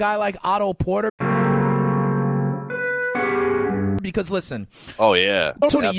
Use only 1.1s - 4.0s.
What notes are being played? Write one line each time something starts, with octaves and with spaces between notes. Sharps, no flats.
C#3 F#3 G3 A3 A#3 C4
B4
B3 C#4 G4 G#4 F#5
G2